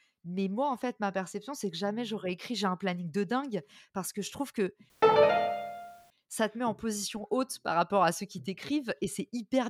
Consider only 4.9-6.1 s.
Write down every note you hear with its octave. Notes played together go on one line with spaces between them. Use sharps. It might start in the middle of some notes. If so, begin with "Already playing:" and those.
A4
A5
D5
D#5
F5